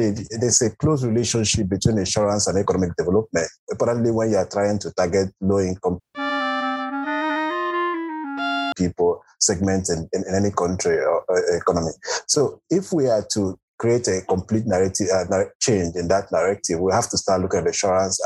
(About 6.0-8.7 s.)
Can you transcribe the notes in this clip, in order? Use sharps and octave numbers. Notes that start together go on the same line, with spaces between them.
C#4 D5
C#4
C4
C4
C4
C#4
D4 D#5
D#4
D4
D#4
F4
F4
E4
D#4
C#4
F5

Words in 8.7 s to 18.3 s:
people segments in, in, in, any country or, or economy. So if we are to create a complete narrative uh, change in that narrative, we have to start looking at insurance